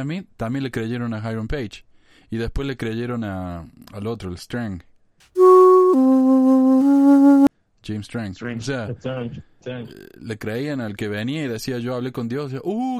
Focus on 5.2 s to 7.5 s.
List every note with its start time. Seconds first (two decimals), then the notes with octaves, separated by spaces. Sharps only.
5.37 F#4
5.94 C4
6.81 C#4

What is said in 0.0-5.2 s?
Smith, también le creyeron a Hiram Page. Y después le creyeron a, al otro, el Strang,